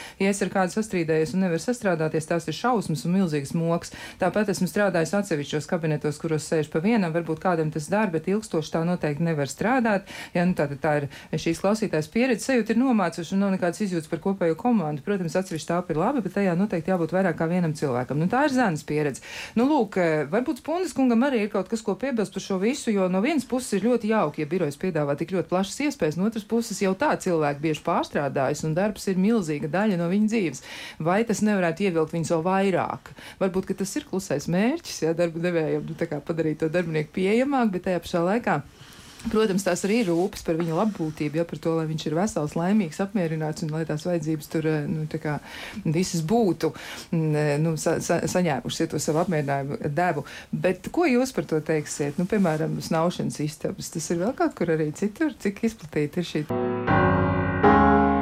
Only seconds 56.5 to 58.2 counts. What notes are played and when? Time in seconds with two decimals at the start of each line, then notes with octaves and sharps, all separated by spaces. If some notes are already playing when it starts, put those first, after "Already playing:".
Already playing: A2 F#3 B3
56.87 G#1 F#2 D#3
57.63 D#2 D#3 G#3 C#4 G#4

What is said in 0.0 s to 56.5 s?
Ja es ar kādu sastrīdējos un nevaru sastrādāties, tās ir šausmas un milzīgs moks. Tāpat esmu strādājis atsevišķos kabinetos, kuros sēž pa vienam, varbūt kādam tas dara, bet ilgstoši tā noteikti nevar strādāt. Ja, nu, tā, tā ir šīs klausītājas pieredze, sajūta ir nomācuši un nav nekādas izjūtas par kopējo komandu. Protams, atsevišķi tā ir labi, bet tajā noteikti jābūt vairāk kā vienam cilvēkam. Nu, tā ir Zanas pieredze. Nu, lūk, eh, varbūt Spundes kungam arī ir kaut kas, ko piebilst par šo visu, jo no vienas puses ir ļoti jauki, ja birojas piedāvā tik ļoti plašas iespējas, no otras puses jau tā cilvēki bieži pārstrādājas un darbs ir milzīga daļa no viņa dzīves. Vai tas nevarētu ievilkt viņu vēl vairāk? Varbūt tas ir klusais mērķis, ja darba devējiem nu, padarīt to darbinieku pieejamāk, bet tajā pašā laikā. Protams, tās arī ir rūpes par viņa labbūtību, ja par to, lai viņš ir vesels, laimīgs, apmierināts un lai tās vajadzības tur eh, nu, kā, visas būtu mm, eh, nu, sa, sa, saņēmušas ja to savu apmierinājumu devu. Bet ko jūs par to teiksiet? Nu, piemēram, snaušanas istabas, tas ir vēl kaut kur arī citur, cik izplatīta ir šī